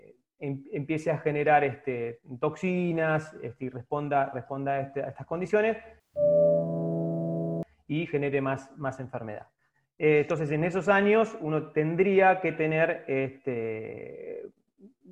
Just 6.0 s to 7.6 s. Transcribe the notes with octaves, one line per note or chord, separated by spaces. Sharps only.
E2 C#3 E3 D5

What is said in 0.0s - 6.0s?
empiece a generar este, toxinas y responda, responda a, estas condiciones